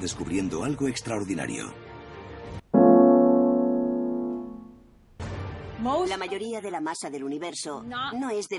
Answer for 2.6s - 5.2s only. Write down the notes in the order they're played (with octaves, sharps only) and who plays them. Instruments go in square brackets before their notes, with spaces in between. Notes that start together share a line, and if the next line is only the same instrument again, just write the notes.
[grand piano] F3 A3 B3 C#4 F4